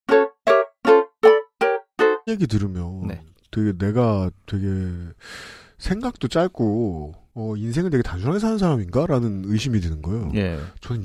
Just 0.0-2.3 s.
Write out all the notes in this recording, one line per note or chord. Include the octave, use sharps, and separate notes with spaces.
C#4 F#4 A4 C#5
G4 A#4 C#5 E5
C#4 F4 A4 C5
A4 D5 G5 B5
G4 A#4 C#5
D#4 F#4 A4 C5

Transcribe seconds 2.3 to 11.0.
얘기 들으면 네. 되게 내가 되게 생각도 짧고 어, 인생을 되게 단순하게 사는 사람인가라는 의심이 드는 거예요. 예. 저는